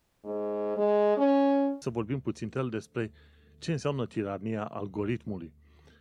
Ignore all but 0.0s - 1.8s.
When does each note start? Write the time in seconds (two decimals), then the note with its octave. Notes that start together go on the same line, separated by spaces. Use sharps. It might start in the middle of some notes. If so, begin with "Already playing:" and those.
0.24 G#2
0.77 G#3
1.17 C#4